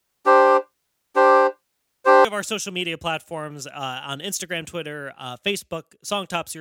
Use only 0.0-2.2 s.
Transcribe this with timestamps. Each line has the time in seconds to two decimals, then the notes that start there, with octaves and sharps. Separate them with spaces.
0.26 D4 G4 C5
1.16 D4 G4 C5
2.05 D4 G4 C5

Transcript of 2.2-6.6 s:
of our social media platforms uh, on Instagram, Twitter, uh, Facebook, Songtopsy